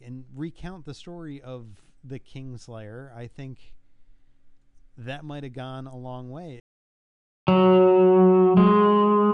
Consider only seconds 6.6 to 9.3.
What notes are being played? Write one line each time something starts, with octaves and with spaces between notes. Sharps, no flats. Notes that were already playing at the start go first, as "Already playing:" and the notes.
F#3
G#3